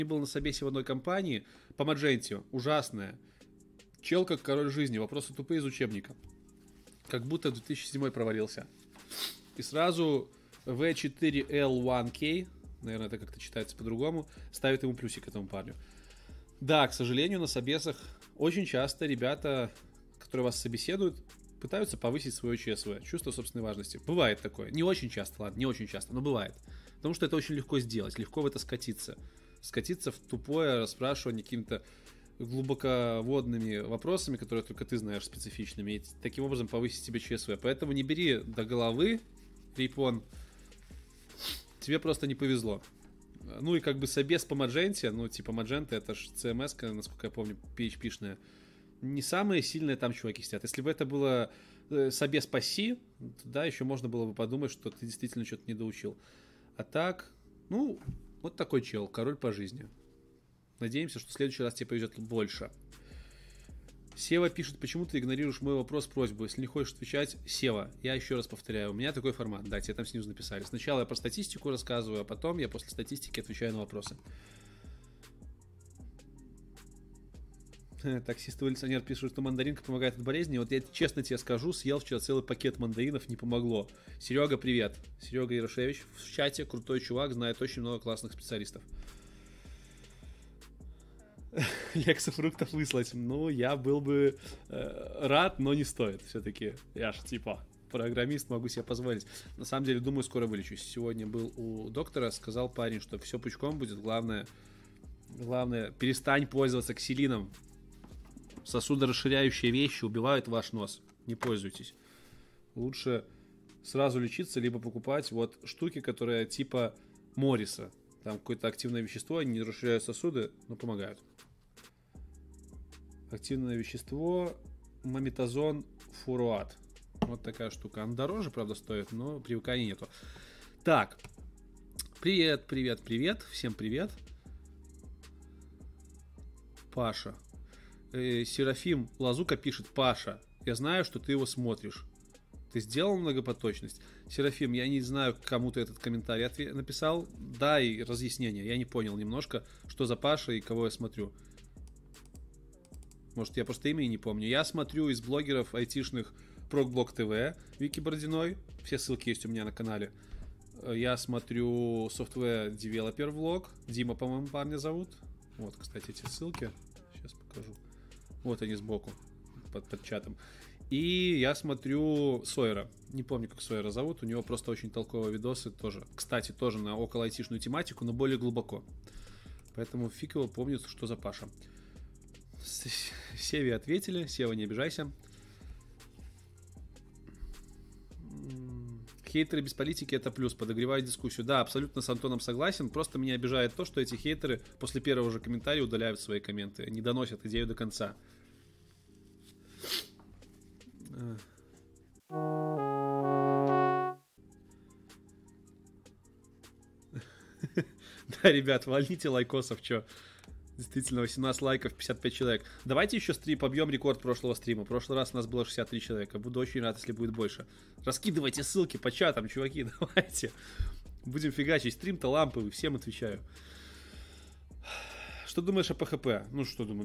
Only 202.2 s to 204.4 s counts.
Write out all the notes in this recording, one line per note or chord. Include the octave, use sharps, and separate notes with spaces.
D#3 F#4
C#3 G#4
F#4
F#4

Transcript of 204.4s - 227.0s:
Да, ребят, вольните лайкосов, чё. Действительно, 18 лайков, 55 человек. Давайте еще стрим, побьем рекорд прошлого стрима. В прошлый раз у нас было 63 человека. Буду очень рад, если будет больше. Раскидывайте ссылки по чатам, чуваки, давайте. Будем фигачить. Стрим-то ламповый, всем отвечаю. Что думаешь о PHP? Ну что думаю,